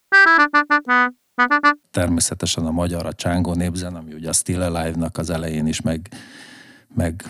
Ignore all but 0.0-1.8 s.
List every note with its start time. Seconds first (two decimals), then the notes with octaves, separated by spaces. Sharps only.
0.13 G4
0.26 E4
0.38 D4
0.54 D4
0.71 D4
0.89 B3
1.39 B3
1.51 D4
1.64 D4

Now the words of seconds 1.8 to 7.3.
természetesen a magyar, a csángó népzene, ami ugye a Still Alive-nak az elején is meg, meg